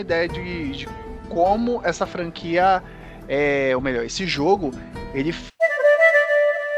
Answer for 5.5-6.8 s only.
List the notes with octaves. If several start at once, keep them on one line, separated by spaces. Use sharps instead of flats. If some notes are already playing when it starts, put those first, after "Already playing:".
E5
D5
C5
D5
E5
D5
D5
E5
D5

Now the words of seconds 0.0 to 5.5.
ideia de, de como essa franquia. É, ou melhor, esse jogo ele